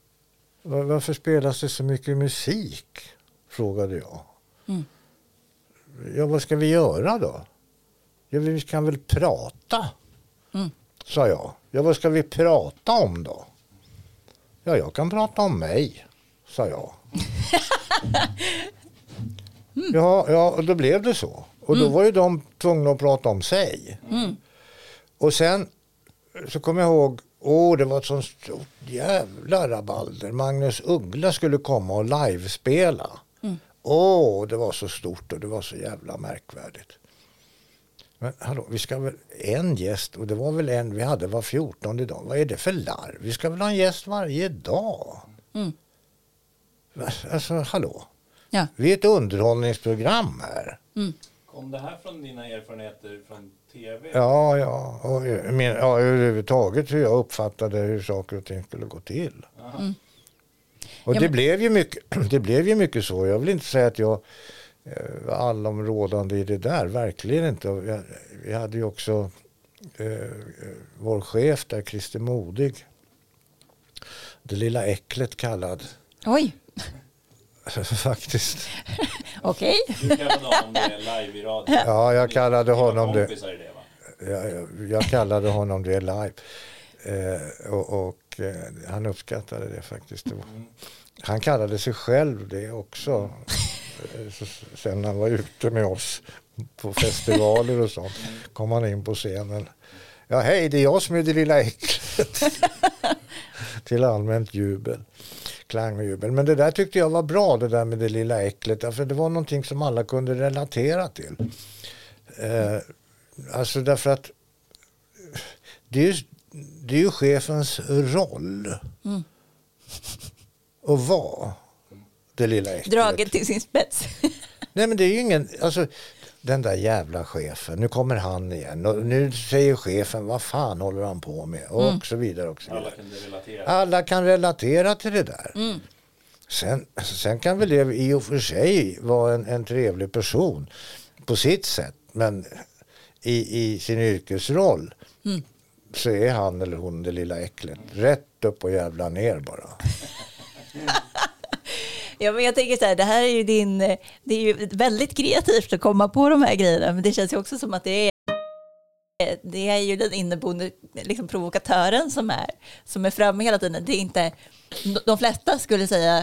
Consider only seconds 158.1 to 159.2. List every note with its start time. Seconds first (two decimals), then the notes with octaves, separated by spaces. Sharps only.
158.28 D#5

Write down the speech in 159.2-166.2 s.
är, det är ju den inneboende liksom, provokatören som är, som är framme hela tiden. Det är inte, de flesta skulle säga